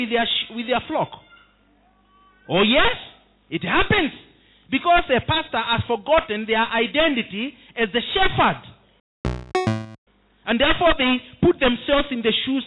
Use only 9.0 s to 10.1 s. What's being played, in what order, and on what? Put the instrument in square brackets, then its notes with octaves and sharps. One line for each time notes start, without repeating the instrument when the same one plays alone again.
[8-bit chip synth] B1
F#4
A2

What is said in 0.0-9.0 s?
with their, sh- with their flock? Oh, yes, it happens. Because the pastor has forgotten their identity as the shepherd.